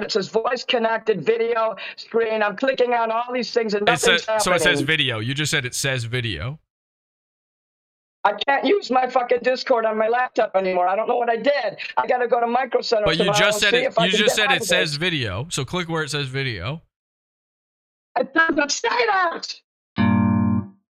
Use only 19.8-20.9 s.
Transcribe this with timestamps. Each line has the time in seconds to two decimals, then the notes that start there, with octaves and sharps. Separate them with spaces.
19.98 G2 A#2